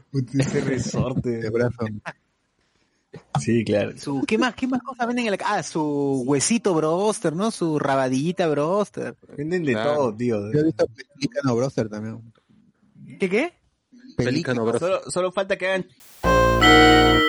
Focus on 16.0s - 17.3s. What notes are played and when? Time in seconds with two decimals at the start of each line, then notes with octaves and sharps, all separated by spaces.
16.24 A#1 C5
16.61 D#4 A#4 F#5 E6 B6 G7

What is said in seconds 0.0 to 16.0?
Este resorte. de brazo. Sí, claro. Su, ¿qué más, qué más cosas venden en la Ah, su huesito broster, ¿no? Su rabadillita broster. Venden de Claro. todo, tío. Yo he visto Pelícano Broster también. ¿Qué qué? Pelícano, bro. Solo, solo falta que hagan